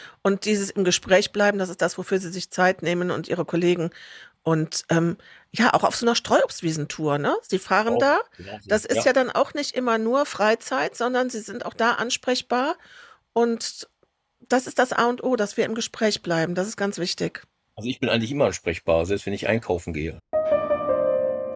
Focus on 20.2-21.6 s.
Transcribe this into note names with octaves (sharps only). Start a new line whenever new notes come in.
D#5
D5
D5
C5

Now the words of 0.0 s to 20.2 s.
Und dieses im Gespräch bleiben, das ist das, wofür Sie sich Zeit nehmen und Ihre Kollegen. Und ähm, ja, auch auf so einer Streuobstwiesentour, ne? Sie fahren auch, da. Das ist ja. ja dann auch nicht immer nur Freizeit, sondern Sie sind auch da ansprechbar. Und das ist das A und O, dass wir im Gespräch bleiben. Das ist ganz wichtig. Also ich bin eigentlich immer ansprechbar, selbst wenn ich einkaufen gehe.